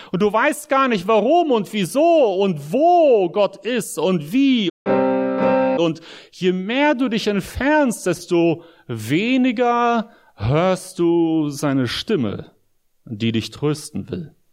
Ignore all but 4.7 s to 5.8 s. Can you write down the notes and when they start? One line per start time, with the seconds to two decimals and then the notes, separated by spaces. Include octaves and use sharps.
4.86 C3 G3 C4
5.38 C3 G3 C4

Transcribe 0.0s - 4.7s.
Und du weißt gar nicht, warum und wieso und wo Gott ist und wie.